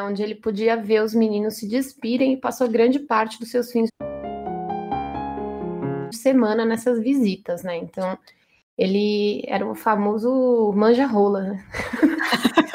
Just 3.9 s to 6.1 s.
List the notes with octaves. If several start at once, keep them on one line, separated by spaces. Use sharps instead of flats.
C#2 D5
G#3 F5
F3 F#5
G#3 G5
C#2 G5
C#2 G#5
G#3
F3
C#3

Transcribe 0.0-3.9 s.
Onde ele podia ver os meninos se despirem e passou grande parte dos seus fins